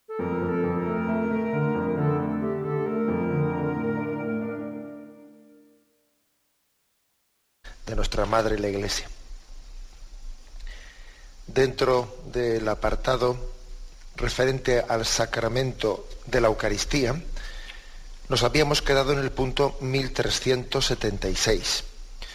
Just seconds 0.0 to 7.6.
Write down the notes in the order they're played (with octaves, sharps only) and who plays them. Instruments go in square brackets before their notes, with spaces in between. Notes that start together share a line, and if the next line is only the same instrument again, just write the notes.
[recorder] A4
[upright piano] F2 [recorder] A#4
[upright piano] F2
[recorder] A4
[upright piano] F2
[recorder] A#4
[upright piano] A3
A3
A3
D3
F2
[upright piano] D3 [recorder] A4
[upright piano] A3
[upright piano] A3 [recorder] G4
[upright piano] D3 [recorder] A4
[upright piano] A3 [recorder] A#4
[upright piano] F2
D3
D3
A2
D4
A2
D4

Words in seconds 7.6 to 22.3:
de nuestra Madre la Iglesia. Dentro del apartado referente al sacramento de la Eucaristía, nos habíamos quedado en el punto 1376.